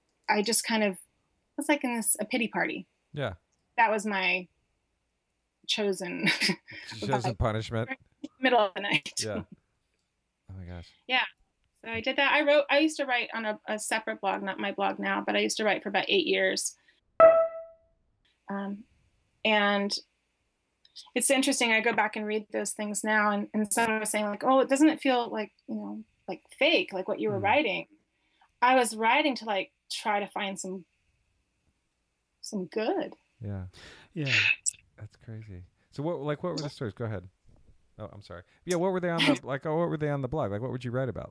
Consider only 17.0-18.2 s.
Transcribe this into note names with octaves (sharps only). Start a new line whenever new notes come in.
E5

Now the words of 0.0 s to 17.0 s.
I just kind of was like in this a pity party. Yeah. That was my chosen Chosen punishment. middle of the night. Yeah. Oh my gosh. Yeah. So I did that. I wrote. I used to write on a, a separate blog, not my blog now, but I used to write for about eight years.